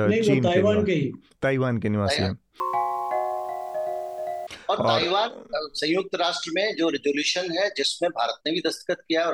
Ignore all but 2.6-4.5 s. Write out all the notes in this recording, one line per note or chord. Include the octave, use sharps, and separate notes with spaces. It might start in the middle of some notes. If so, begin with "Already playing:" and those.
Already playing: F#4 C5 A#5 C6 C#6
F5 G#5
F#4 C5 D#5 F#5
F5
D#5
F#4 C5 F5
D#5
F5